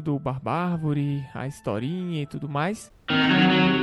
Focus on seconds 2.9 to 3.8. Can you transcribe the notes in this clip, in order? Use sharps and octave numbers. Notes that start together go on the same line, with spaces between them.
D#3 C4
F#3
D#3
F#3
G4